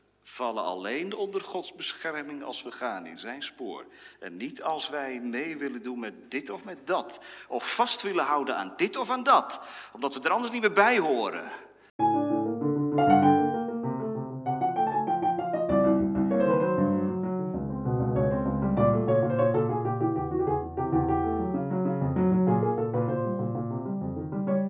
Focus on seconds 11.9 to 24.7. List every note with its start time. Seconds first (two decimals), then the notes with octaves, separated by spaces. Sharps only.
11.99 A2 G#5
12.14 D4
12.30 A2
12.45 A#3
12.61 D3
12.76 D3
12.92 D3
12.98 F5
13.07 G2 F#5
13.22 D3 G5
13.38 A#3
13.54 A#3
13.68 A#3
13.83 C3
14.00 A3
14.15 C3
14.30 C3
14.46 C3 F#5
14.61 F3 F#5
14.76 A3 G5
14.87 A5
14.92 A3 G#5
15.07 F3 G5
15.22 F3 G5
15.38 F3 F5
15.53 F3 D#5
15.69 C2 D5
15.84 C2
16.00 C2
16.15 C2
16.31 A#3 C#5
16.40 C5
16.46 D#3 B4
16.60 F#3 C5
16.77 G2
16.92 F#3
17.08 F#3
17.23 F#3
17.39 D#3
17.54 C#2
17.70 C4
17.85 B2
17.99 C#2
18.15 C#2 C#5
18.31 C4
18.46 C#2
18.62 G3
18.77 A#2 D5
18.93 A3
19.08 A#2 C#5
19.23 A#2
19.30 C5
19.38 A#2 C#5
19.54 A#2 A4
19.69 A#2 G#4
19.85 A#2 G4
20.01 E3 G4
20.16 E2 G4
20.31 E3 F#4
20.39 G4
20.47 E2 G#4
20.63 E3
20.77 C3 G4
20.92 E2 G4
21.08 E2 G4
21.24 A3
21.39 F#3
21.54 C#3
21.71 F#3
21.85 C#3
22.01 F2
22.16 F#3
22.32 F#3
22.47 A#2 G#4
22.62 A#3 G#4
22.77 A#2 A4
22.93 A#2 B4
23.08 A#2 C5
23.24 G3
23.39 A#2
23.55 A#2
23.70 C3
23.85 G3
24.01 F2
24.16 D#3
24.32 G3
24.47 G3 C#5